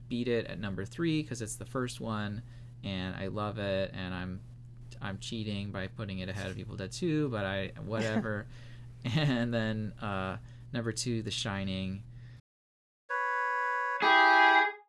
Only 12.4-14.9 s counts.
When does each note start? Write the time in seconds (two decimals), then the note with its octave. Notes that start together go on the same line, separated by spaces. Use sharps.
13.10 B4 C#5
14.02 E4 G4 G#4